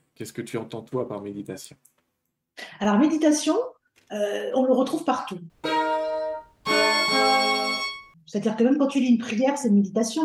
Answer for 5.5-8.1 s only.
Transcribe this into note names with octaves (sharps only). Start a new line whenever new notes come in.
D#4 A#4
G#3 D4 F4 C#6
G#3 C4